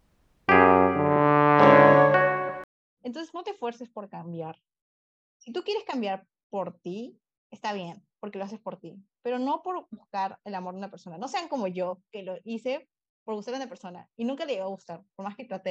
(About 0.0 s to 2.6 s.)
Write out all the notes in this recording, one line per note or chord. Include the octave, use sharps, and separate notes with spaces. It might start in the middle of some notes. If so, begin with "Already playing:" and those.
F#2 G4 G#4
D3
C#2 G#2 C#5
F#4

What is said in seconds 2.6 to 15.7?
entonces no te esfuerces por cambiar. Si tú quieres cambiar por ti, está bien, porque lo haces por ti, pero no por buscar el amor de una persona. No sean como yo, que lo hice por gustar a una persona y nunca le iba a gustar, por más que traté